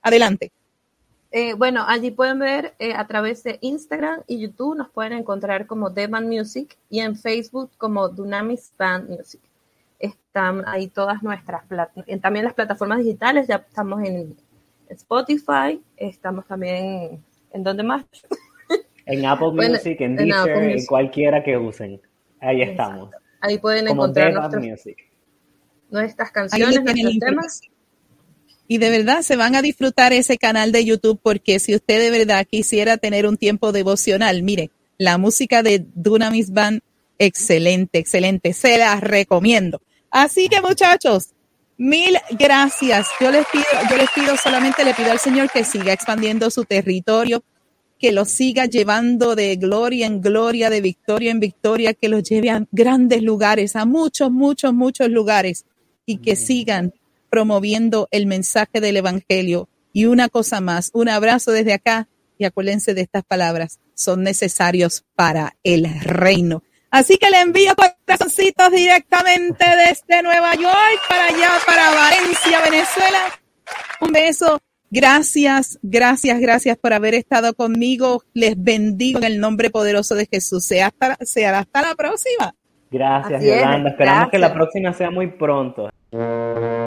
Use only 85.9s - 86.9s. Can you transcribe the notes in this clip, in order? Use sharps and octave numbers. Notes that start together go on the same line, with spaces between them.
A#2
A#2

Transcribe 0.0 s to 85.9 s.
Adelante. Eh, bueno, allí pueden ver eh, a través de Instagram y YouTube, nos pueden encontrar como Deban Music y en Facebook como Dunamis Band Music. Están ahí todas nuestras plataformas, también las plataformas digitales, ya estamos en Spotify, estamos también en donde más. En Apple Music, en, Deezer, en cualquiera que usen. Ahí estamos. Ahí pueden encontrar nuestras canciones, nuestros temas. Y de verdad se van a disfrutar ese canal de YouTube porque si usted de verdad quisiera tener un tiempo devocional, mire, la música de Dunamis Band, excelente, excelente, se las recomiendo. Así que muchachos, mil gracias. Yo les pido, yo les pido solamente le pido al Señor que siga expandiendo su territorio, que los siga llevando de gloria en gloria, de victoria en victoria, que los lleve a grandes lugares, a muchos, muchos, muchos lugares y que sigan promoviendo el mensaje del Evangelio. Y una cosa más, un abrazo desde acá y acuérdense de estas palabras, son necesarios para el reino. Así que le envío corazoncitos directamente desde Nueva York para allá, para Valencia, Venezuela. Un beso Gracias, gracias, gracias por haber estado conmigo. Les bendigo en el nombre poderoso de Jesús. Sea hasta, sea hasta la próxima. Gracias, Yolanda. Esperamos que la próxima sea muy pronto.